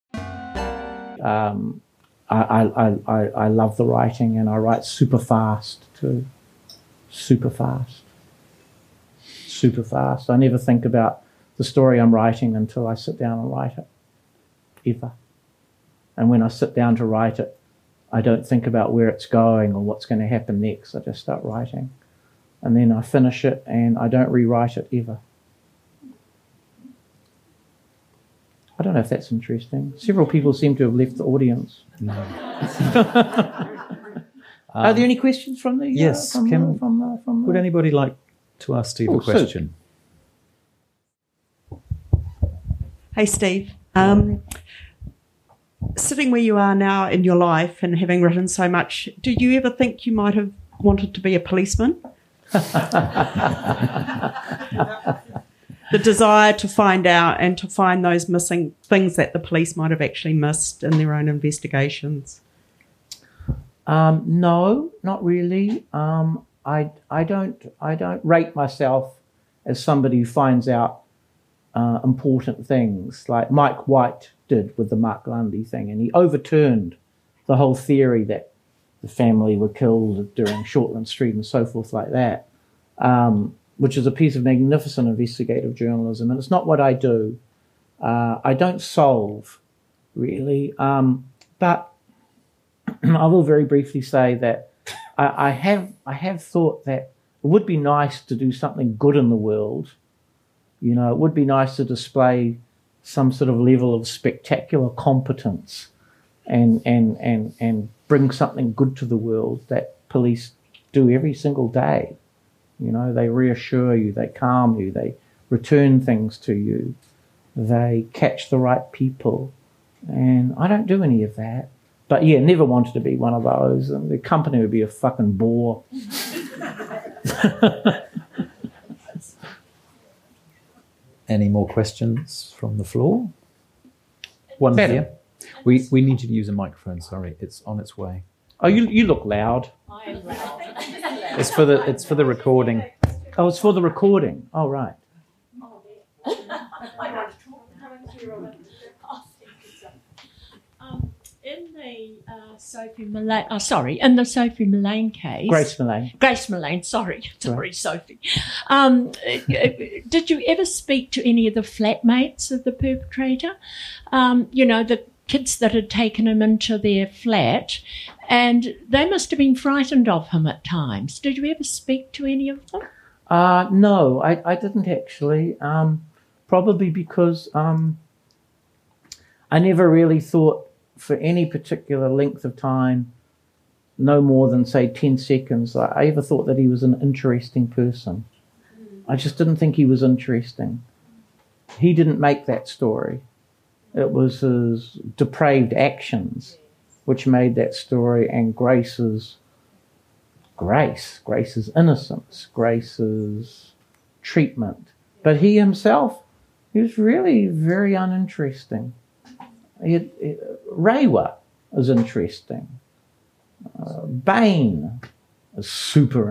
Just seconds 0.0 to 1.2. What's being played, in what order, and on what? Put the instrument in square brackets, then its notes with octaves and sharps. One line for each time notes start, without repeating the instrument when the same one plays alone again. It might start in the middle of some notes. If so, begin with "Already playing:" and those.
[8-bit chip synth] F#2 A3 [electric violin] C4 F#5
[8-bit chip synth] B1 D5 A5 [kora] G3 A#3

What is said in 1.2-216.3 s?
um, I, I, I, I love the writing and I write super fast too. Super fast. Super fast. I never think about the story I'm writing until I sit down and write it. Ever. And when I sit down to write it, I don't think about where it's going or what's going to happen next. I just start writing. And then I finish it and I don't rewrite it ever. I don't know if that's interesting. Several people seem to have left the audience. No. Are there any questions from the? yes, Uh, from, can- the, from, the, from the, Would anybody like to ask Steve Oh, a question? Hey, Steve. Um, sitting where you are now in your life and having written so much, do you ever think you might have wanted to be a policeman? the desire to find out and to find those missing things that the police might have actually missed in their own investigations. Um, no, not really. Um, I I don't I don't rate myself as somebody who finds out uh, important things like Mike White did with the Mark Lundy thing, and he overturned the whole theory that the family were killed during Shortland Street and so forth like that, um, which is a piece of magnificent investigative journalism, and it's not what I do. Uh, I don't solve really, um, but I will very briefly say that I, I have I have thought that it would be nice to do something good in the world. You know, it would be nice to display some sort of level of spectacular competence and and and and bring something good to the world that police do every single day. You know, they reassure you, they calm you, they return things to you, they catch the right people. And I don't do any of that. But yeah, never wanted to be one of those. And the company would be a fucking bore. Any more questions from the floor? One Better. here. We we need you to use a microphone. Sorry, it's on its way. Oh, you, you look loud. I am loud. It's for the it's for the recording. Oh, it's for the recording. Oh, right. Um, in the uh, Sophie Millane, oh, sorry, in the Sophie Millane case, Grace Millane. Grace Millane, sorry, sorry, Sophie. Um, did you ever speak to any of the flatmates of the perpetrator? Um, you know, the kids that had taken him into their flat, and they must have been frightened of him at times. Did you ever speak to any of them? Uh, no, I, I didn't actually. Um, probably because um, I never really thought for any particular length of time, no more than, say, 10 seconds, I, I ever thought that he was an interesting person. I just didn't think he was interesting. He didn't make that story. It was his depraved actions which made that story and Grace's grace, Grace's innocence, Grace's treatment. But he himself, he was really very uninteresting. He had, he- Rewa is interesting. Uh, Bain is super